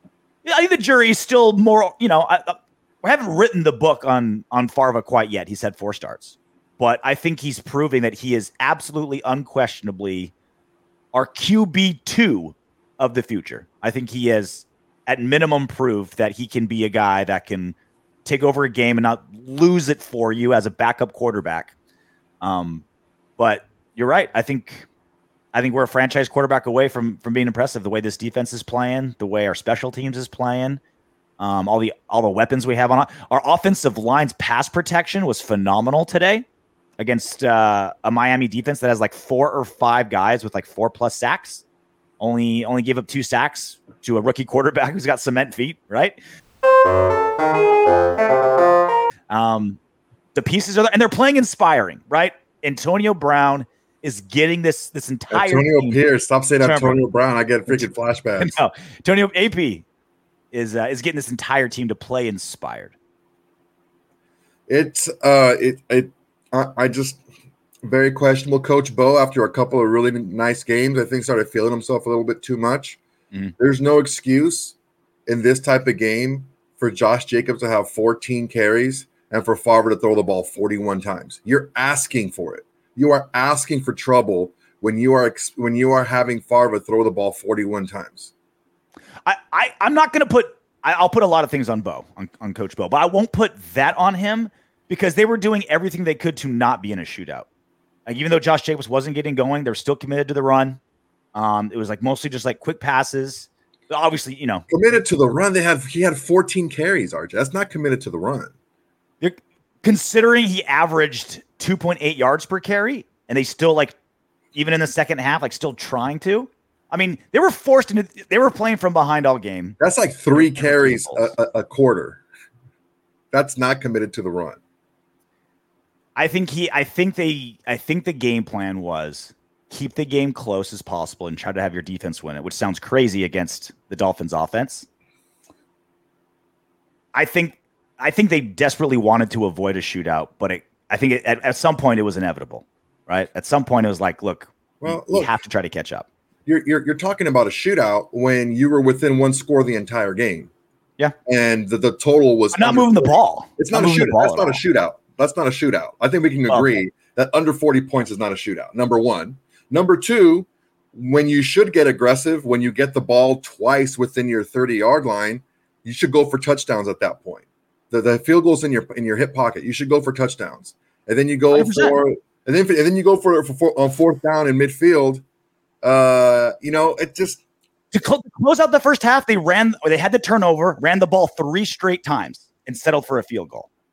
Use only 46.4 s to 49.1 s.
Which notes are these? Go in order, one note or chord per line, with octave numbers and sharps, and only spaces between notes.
C5
F#2
A4
D#3
G#4
G#4
F2
A3
C3
C3
F3
A#4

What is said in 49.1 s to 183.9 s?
Um, the pieces are there, and they're playing inspiring, right? Antonio Brown is getting this this entire Antonio team. Pierce. Stop saying Antonio Brown. I get freaking flashbacks. No, Antonio AP is uh, is getting this entire team to play inspired. It's uh, it it I, I just very questionable. Coach Bo, after a couple of really nice games, I think started feeling himself a little bit too much. Mhm. There's no excuse in this type of game for Josh Jacobs to have 14 carries and for Favre to throw the ball 41 times. You're asking for it. You are asking for trouble when you are when you are having Favre throw the ball 41 times. I, I I'm not going to put. I, I'll put a lot of things on Bo on, on Coach Bo, but I won't put that on him because they were doing everything they could to not be in a shootout. Like even though Josh Jacobs wasn't getting going, they're still committed to the run. Um, it was like mostly just like quick passes. Obviously, you know, Committed to the run, they had he had 14 carries. RJ, that's not committed to the run. they're considering he averaged 2.8 yards per carry, and they still like even in the second half, like still trying to. I mean, they were forced into. They were playing from behind all game. That's like three carries a, a quarter. That's not committed to the run. I think he I think they I think the game plan was keep the game close as possible and try to have your defense win it, which sounds crazy against the Dolphins offense. I think I think they desperately wanted to avoid a shootout, but it, I think it, at, at some point it was inevitable, right? At some point it was like, look, Well, we look, have to try to catch up. you're, you're you're talking about a shootout when you were within one score the entire game. Yeah. and the, the total was I'm not moving the ball. It's I'm not a shootout. That's at not a shootout. That's not a shootout. I think we can Okay. agree that under 40 points is not a shootout. Number one. Number two, when you should get aggressive, when you get the ball twice within your 30 yard line, you should go for touchdowns at that point. The, the field goals in your in your hip pocket. You should go for touchdowns, and then you go 100%. for and then and then you go for for, for on fourth down in midfield. Uh, you know, it just To cl- to close out the first half, they ran or they had the turnover, ran the ball three straight times, and settled for a field goal.